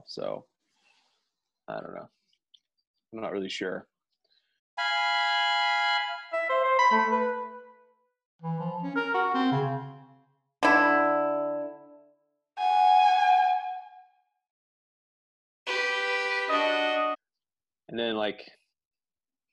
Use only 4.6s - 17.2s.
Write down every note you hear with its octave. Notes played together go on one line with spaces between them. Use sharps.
F5 G#5 B5
E5
C5
C5
B5
A3
B4
E3
F3
C#4
A#4
F#4
C4
C#3
D3 E4
F#5 G#5
G4 B4
D4 F#4 D#5